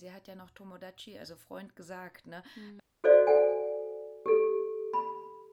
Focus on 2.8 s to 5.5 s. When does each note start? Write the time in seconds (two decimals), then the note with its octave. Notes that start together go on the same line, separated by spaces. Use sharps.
3.04 F#4 A4 C5 D5 D#5 F5
3.27 A4 F#5 G#5
4.26 G4 A4
4.93 B5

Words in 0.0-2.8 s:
Sie hat ja noch Tomodachi, also Freund, gesagt. Ne? Mhm.